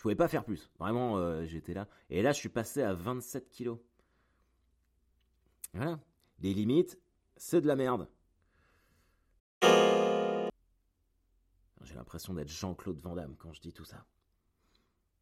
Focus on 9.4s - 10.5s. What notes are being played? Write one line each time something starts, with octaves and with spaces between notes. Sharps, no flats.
F3 G#3 A#3 B3 F4 F#4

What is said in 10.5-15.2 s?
J'ai l'impression d'être Jean-Claude Van Damme quand je dis tout ça.